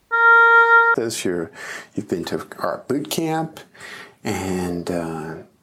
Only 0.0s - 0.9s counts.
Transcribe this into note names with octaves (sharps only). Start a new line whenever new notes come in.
A#4